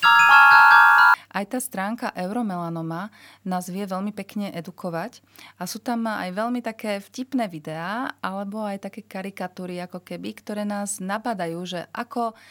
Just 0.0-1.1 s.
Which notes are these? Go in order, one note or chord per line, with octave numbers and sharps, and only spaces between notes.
A#5 D6 E6 F6 G#6 F7
G#6 D#7
G#5 A5 C#6 F6 G#6 E7
A5 A#5 F6 F#6 G#6
A#5 D6 F6 G6 G#6
B5 F6 F#6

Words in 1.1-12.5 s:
Aj tá stránka Euromelanoma nás vie veľmi pekne edukovať a sú tam aj veľmi také vtipné videá alebo aj také karikatúry ako keby, ktoré nás nabadajú, že ako